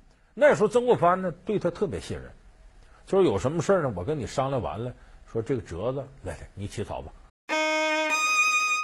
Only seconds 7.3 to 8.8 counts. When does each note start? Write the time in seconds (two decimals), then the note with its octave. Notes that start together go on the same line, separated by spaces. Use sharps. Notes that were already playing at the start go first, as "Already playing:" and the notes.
7.50 D#4
8.11 D#6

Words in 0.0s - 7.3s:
那时候曾国藩呢对他特别信任，就是有什么事呢，我跟你商量完了，说这个折子来来你起草吧。